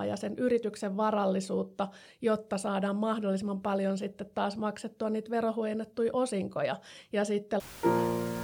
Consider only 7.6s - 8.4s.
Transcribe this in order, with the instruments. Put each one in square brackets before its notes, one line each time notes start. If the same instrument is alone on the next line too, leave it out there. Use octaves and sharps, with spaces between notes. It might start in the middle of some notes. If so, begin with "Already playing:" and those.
[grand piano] A#2 F3 A#4